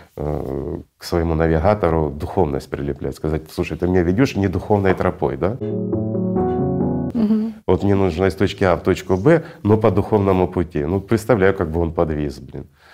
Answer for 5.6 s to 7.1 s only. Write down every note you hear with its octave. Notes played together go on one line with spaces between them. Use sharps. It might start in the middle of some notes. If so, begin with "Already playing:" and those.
Already playing: A2 G#4
F#3
A2
F#3
E2 F#4
C#3 F#3
E2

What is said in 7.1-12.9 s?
Угу. Вот мне нужно из точки А в точку Б, но по духовному пути. Ну представляю, как бы он подвис, блин.